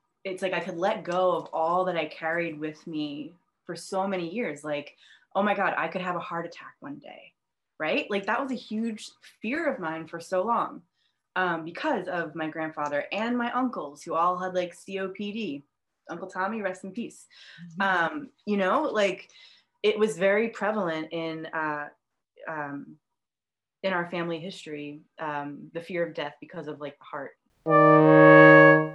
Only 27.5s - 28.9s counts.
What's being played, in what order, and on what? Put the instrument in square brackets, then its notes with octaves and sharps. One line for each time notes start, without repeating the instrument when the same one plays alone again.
[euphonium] D#3 [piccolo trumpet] D5
[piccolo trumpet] C#5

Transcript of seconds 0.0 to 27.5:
It's like I could let go of all that I carried with me for so many years. Like, oh my God, I could have a heart attack one day, right? Like that was a huge fear of mine for so long um, because of my grandfather and my uncles who all had like COPD. Uncle Tommy, rest in peace. Mm-hmm. Um, you know, like it was very prevalent in uh, um, in our family history um, the fear of death because of like the heart,